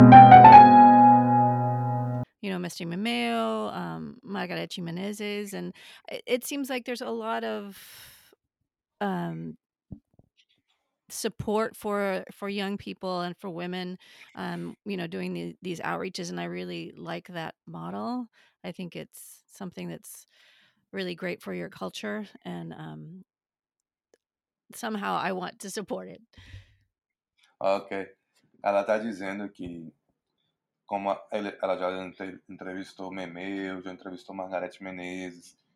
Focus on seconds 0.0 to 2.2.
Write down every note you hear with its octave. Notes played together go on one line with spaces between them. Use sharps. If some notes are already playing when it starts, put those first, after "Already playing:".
Already playing: B2 G#3 C4
G5
F#5
A5
G#5